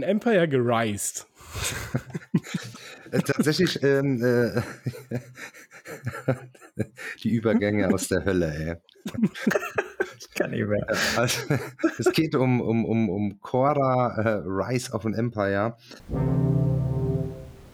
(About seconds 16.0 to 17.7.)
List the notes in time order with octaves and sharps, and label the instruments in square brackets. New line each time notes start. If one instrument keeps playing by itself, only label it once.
[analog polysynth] A1 D2 C3